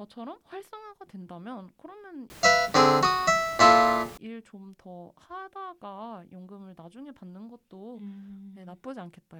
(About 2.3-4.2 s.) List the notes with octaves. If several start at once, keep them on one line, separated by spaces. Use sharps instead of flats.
B4 E5 F5
D3 C4 G#4
F#4 D#6
E5
A#2 E4 F4 A4